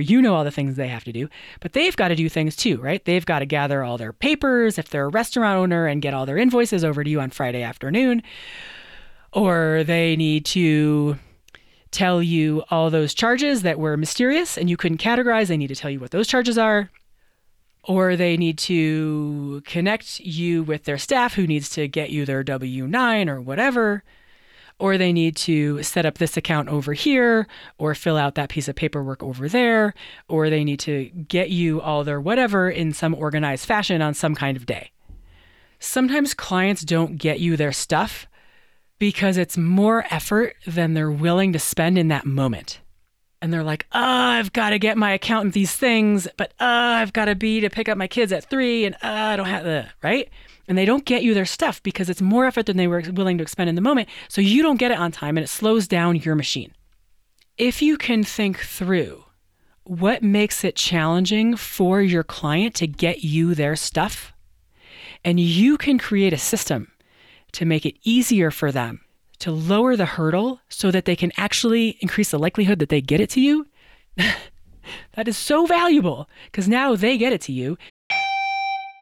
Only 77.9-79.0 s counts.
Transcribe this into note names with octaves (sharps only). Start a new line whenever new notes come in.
G5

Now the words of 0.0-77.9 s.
You know all the things they have to do, but they've got to do things too, right? They've got to gather all their papers if they're a restaurant owner and get all their invoices over to you on Friday afternoon. Or they need to tell you all those charges that were mysterious and you couldn't categorize. They need to tell you what those charges are. Or they need to connect you with their staff who needs to get you their W 9 or whatever or they need to set up this account over here or fill out that piece of paperwork over there, or they need to get you all their whatever in some organized fashion on some kind of day. Sometimes clients don't get you their stuff because it's more effort than they're willing to spend in that moment. And they're like, oh, I've got to get my accountant these things, but uh, I've got to be to pick up my kids at three, and uh, I don't have the, right? and they don't get you their stuff because it's more effort than they were willing to expend in the moment. So you don't get it on time and it slows down your machine. If you can think through what makes it challenging for your client to get you their stuff, and you can create a system to make it easier for them to lower the hurdle so that they can actually increase the likelihood that they get it to you. That is so valuable because now they get it to you.